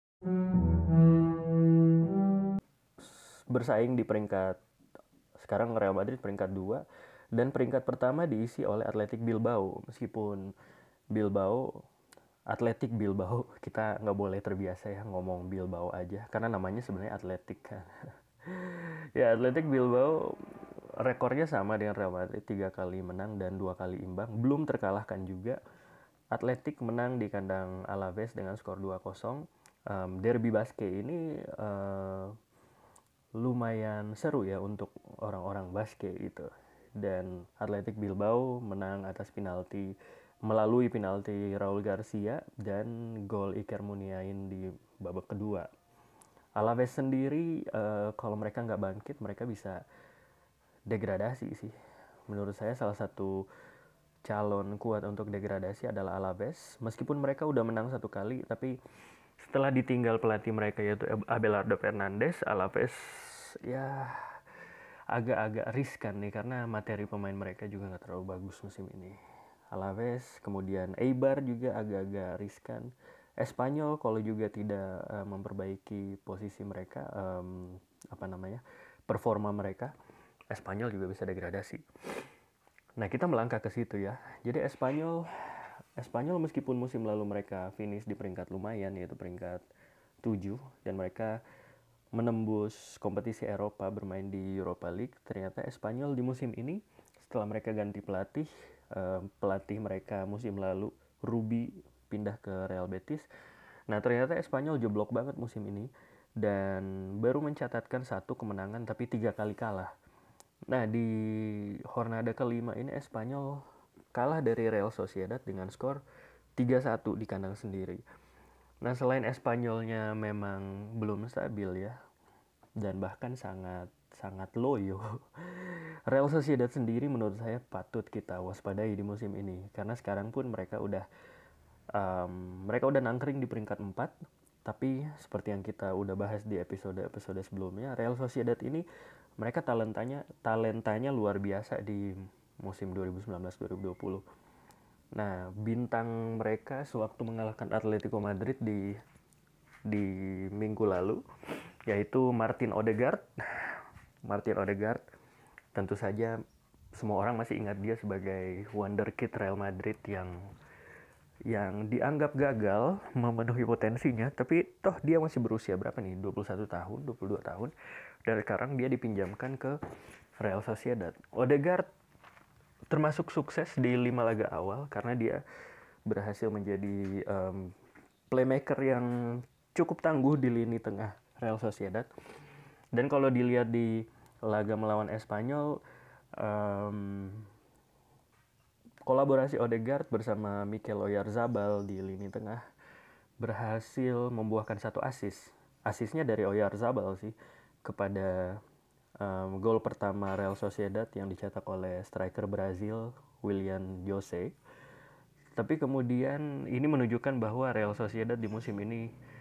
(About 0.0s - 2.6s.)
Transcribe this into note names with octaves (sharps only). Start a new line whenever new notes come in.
F#3
E2
E3
E3
G3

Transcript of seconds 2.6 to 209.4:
bersaing di peringkat sekarang Real Madrid peringkat 2 dan peringkat pertama diisi oleh Athletic Bilbao. Meskipun Bilbao Athletic Bilbao kita nggak boleh terbiasa ya ngomong Bilbao aja karena namanya sebenarnya Athletic kan. Ya Athletic Bilbao rekornya sama dengan Real Madrid tiga kali menang dan dua kali imbang. Belum terkalahkan juga Atletik menang di kandang Alaves dengan skor 2-0 um, Derby Basque ini uh, lumayan seru ya untuk orang-orang Basque itu dan Atletik Bilbao menang atas penalti melalui penalti Raul Garcia dan gol Iker Muniain di babak kedua. Alaves sendiri uh, kalau mereka nggak bangkit mereka bisa degradasi sih. Menurut saya salah satu calon kuat untuk degradasi adalah Alaves. Meskipun mereka udah menang satu kali, tapi setelah ditinggal pelatih mereka yaitu Abelardo Fernandes, Alaves ya agak-agak riskan nih karena materi pemain mereka juga nggak terlalu bagus musim ini. Alaves, kemudian Eibar juga agak-agak riskan. Espanyol kalau juga tidak uh, memperbaiki posisi mereka, um, apa namanya, performa mereka, Espanyol juga bisa degradasi. Nah, kita melangkah ke situ ya. Jadi Espanyol Espanyol meskipun musim lalu mereka finish di peringkat lumayan yaitu peringkat 7 dan mereka menembus kompetisi Eropa bermain di Europa League, ternyata Espanyol di musim ini setelah mereka ganti pelatih, eh, pelatih mereka musim lalu Ruby pindah ke Real Betis. Nah, ternyata Espanyol jeblok banget musim ini dan baru mencatatkan satu kemenangan tapi tiga kali kalah. Nah, di Hornada kelima ini Espanyol kalah dari Real Sociedad dengan skor 3-1 di kandang sendiri. Nah, selain Espanyolnya memang belum stabil ya, dan bahkan sangat sangat loyo. Real Sociedad sendiri menurut saya patut kita waspadai di musim ini karena sekarang pun mereka udah um, mereka udah nangkring di peringkat 4 tapi seperti yang kita udah bahas di episode-episode sebelumnya Real Sociedad ini mereka talentanya talentanya luar biasa di musim 2019-2020. Nah, bintang mereka sewaktu mengalahkan Atletico Madrid di di minggu lalu yaitu Martin Odegaard. Martin Odegaard tentu saja semua orang masih ingat dia sebagai wonderkid Real Madrid yang yang dianggap gagal memenuhi potensinya, tapi toh dia masih berusia berapa nih? 21 tahun, 22 tahun. Dan sekarang dia dipinjamkan ke Real Sociedad. Odegaard termasuk sukses di lima laga awal karena dia berhasil menjadi um, playmaker yang cukup tangguh di lini tengah Real Sociedad. Dan kalau dilihat di laga melawan Espanyol, um, kolaborasi Odegaard bersama Mikel Oyarzabal di lini tengah berhasil membuahkan satu asis. Asisnya dari Oyarzabal sih kepada um, gol pertama Real Sociedad yang dicetak oleh striker Brazil William Jose. Tapi kemudian ini menunjukkan bahwa Real Sociedad di musim ini